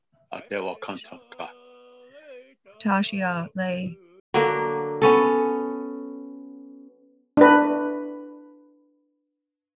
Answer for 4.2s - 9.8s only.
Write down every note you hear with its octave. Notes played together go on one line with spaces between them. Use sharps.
D3 F#3 A#3
B3 C#4 A4
D4 B4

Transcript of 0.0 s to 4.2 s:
Atewa Kantaka. Tashia Le